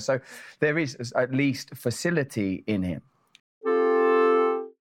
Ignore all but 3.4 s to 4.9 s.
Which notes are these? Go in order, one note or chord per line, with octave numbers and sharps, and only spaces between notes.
C4 F4 G4 A4